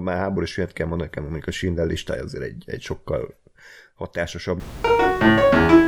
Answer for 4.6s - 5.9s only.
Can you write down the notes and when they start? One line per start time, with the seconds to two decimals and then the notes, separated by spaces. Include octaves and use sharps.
4.84 A#4
4.99 F#4
5.21 A2
5.38 C#5
5.52 E2
5.69 E4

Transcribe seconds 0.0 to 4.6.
már háborús filmet kell mondani, mondjuk a Schindler listája azért egy, egy sokkal hatásosabb